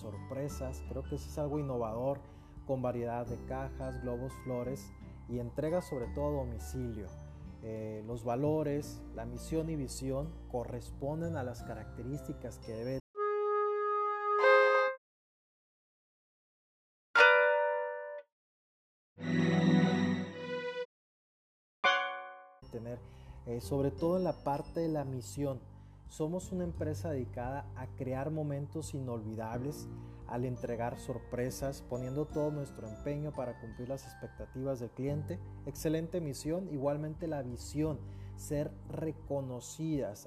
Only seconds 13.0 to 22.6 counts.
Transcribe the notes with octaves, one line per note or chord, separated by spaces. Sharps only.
G#4
C5
B4 D5 A#5 F6
G2 E3 F#3 B3 A#6 B6
B4
C#5 F#5 C6 D6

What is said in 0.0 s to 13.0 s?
sorpresas. Creo que eso es algo innovador con variedad de cajas, globos, flores y entrega sobre todo a domicilio. Eh, los valores, la misión y visión corresponden a las características que debe